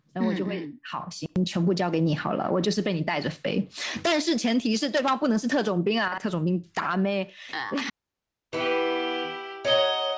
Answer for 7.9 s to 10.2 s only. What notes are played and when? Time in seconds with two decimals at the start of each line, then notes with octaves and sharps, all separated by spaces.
8.53 E3 B3 E4 G4
9.65 C#5 D#5 F#5 A#5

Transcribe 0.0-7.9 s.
然后我就会好行，全部交给你好了，我就是被你带着飞，但是前提是对方不能是特种兵啊，特种兵打妹，